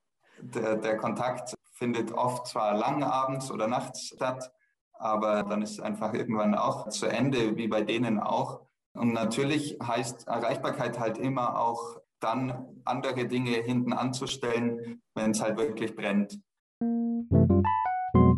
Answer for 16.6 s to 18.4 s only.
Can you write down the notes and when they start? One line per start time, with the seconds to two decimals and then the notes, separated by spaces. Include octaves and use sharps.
16.81 A#3
17.31 F#2 C3 E3 A3
17.49 F#2 G3 F4
17.65 A5 B5
17.86 F#5
18.14 F2 B2 F#3 G#3 B3 C6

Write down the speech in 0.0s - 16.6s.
der, der Kontakt findet oft zwar lang abends oder nachts statt, aber dann ist es einfach irgendwann auch zu Ende, wie bei denen auch. Und natürlich heißt Erreichbarkeit halt immer auch dann andere Dinge hinten anzustellen, wenn es halt wirklich brennt.